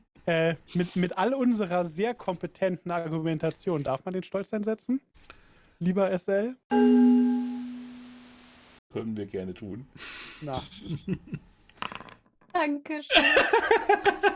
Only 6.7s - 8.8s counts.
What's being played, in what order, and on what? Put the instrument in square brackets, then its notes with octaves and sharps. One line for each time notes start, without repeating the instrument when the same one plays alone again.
[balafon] B3 G#4